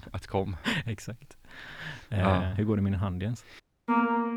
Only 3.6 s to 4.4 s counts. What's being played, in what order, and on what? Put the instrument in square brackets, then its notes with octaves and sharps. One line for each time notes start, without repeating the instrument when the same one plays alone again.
[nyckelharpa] A#3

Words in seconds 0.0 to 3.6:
Exakt. Eh, Ja. Hur går det med din hand Jens?